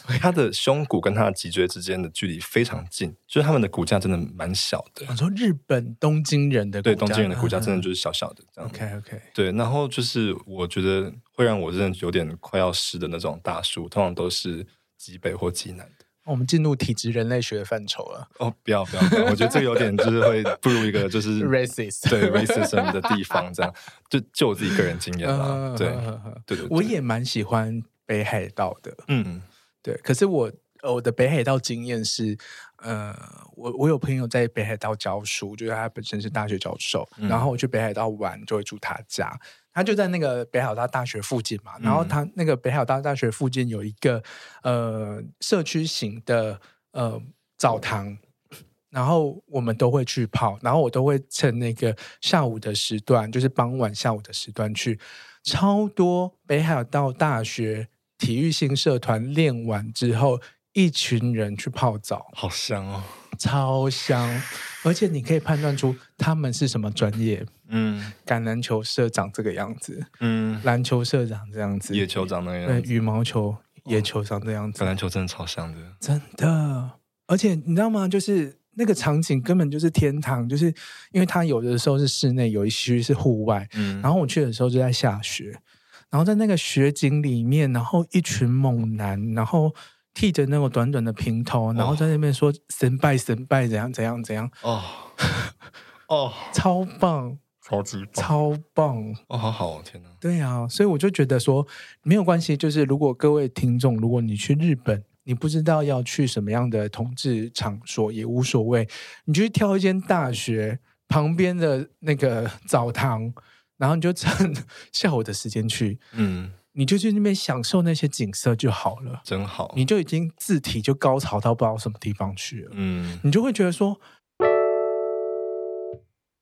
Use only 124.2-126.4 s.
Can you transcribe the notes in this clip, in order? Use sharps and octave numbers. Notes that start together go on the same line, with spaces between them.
F#4 A4 D5 E5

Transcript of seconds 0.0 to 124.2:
他的胸骨跟他的脊椎之间的距离非常近，就是他们的骨架真的蛮小的。我说日本东京人的骨架，对东京人的骨架真的就是小小的这样。OK OK，对，然后就是我觉得会让我真的有点快要湿的那种大叔，通常都是 极北或极南的。我们进入体质人类学的范畴了。哦，不要不要不要，我觉得这个有点就是会步入一个就是 racist 对 racism 的地方，这样 就就我自己个人经验啦。对对对，我也蛮喜欢。北海道的，嗯，对。可是我我的北海道经验是，呃，我我有朋友在北海道教书，就是他本身是大学教授，嗯、然后我去北海道玩就会住他家，他就在那个北海道大学附近嘛。然后他那个北海道大学附近有一个呃社区型的呃澡堂，然后我们都会去泡，然后我都会趁那个下午的时段，就是傍晚下午的时段去，超多北海道大学。体育性社团练完之后，一群人去泡澡，好香哦，超香！而且你可以判断出他们是什么专业。嗯，橄榄球社长这个样子，嗯，篮球社长这样子，野球长那样子，对，羽毛球、野球长这样子。橄榄球真的超香的，真的。而且你知道吗？就是那个场景根本就是天堂，就是因为它有的时候是室内，有一区是户外。嗯，然后我去的时候就在下雪。然后在那个雪景里面，然后一群猛男，然后剃着那个短短的平头，然后在那边说神拜神拜怎样怎样怎样哦。哦，超棒，超级棒。超棒哦，好好天哪！对啊，所以我就觉得说没有关系，就是如果各位听众，如果你去日本，你不知道要去什么样的同志场所也无所谓，你就去挑一间大学旁边的那个澡堂，然后你就趁下午的时间去，嗯。你就去那边享受那些景色就好了，真好。你就已经字体就高潮到不知道什么地方去了，嗯，你就会觉得说，